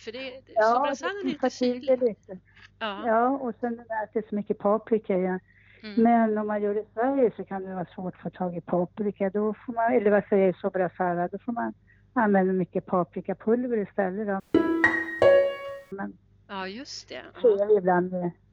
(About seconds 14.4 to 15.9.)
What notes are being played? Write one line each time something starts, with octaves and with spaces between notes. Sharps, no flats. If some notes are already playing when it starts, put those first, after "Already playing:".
E4
A#6
C#5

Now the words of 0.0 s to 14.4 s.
För det, Ja, sobrasadan är lite syrlig. Ja. Ja, och sen är så mycket paprika i. Mm. Men om man gör det i Sverige så kan det vara svårt att få tag i paprika. Då får man, eller vad säger jag, sobrasada, då får man använda mycket paprikapulver istället då.